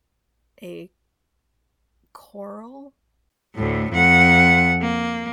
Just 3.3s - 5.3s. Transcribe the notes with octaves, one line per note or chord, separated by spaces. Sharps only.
D2 A2
F2 F#5
A#3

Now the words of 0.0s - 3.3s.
a coral